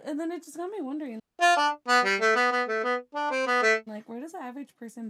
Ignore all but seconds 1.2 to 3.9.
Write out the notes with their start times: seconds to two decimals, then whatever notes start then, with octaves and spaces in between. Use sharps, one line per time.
1.41 F4
1.57 D4
1.88 B3
2.04 G3
2.21 A3
2.36 B3
2.52 B3
2.68 A3
2.84 B3
3.15 D4
3.31 C4
3.47 B3
3.62 A3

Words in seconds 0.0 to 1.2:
and then it just got me wondering,